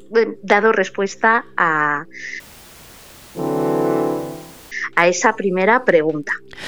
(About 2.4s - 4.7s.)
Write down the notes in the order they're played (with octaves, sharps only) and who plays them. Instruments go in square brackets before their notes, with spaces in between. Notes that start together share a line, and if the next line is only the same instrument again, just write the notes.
[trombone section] D3 E3 F#3 C4 A4